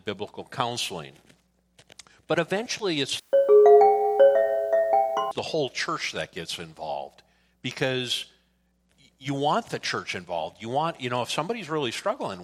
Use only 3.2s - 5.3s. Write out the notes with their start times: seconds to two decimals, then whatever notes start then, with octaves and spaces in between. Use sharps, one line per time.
3.33 C#5
3.49 G#4
3.66 F5
3.81 G5
4.20 C#5
4.35 E5
4.73 E5
4.93 G5
5.17 C6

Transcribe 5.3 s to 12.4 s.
the whole church that gets involved because you want the church involved. You want, you know, if somebody's really struggling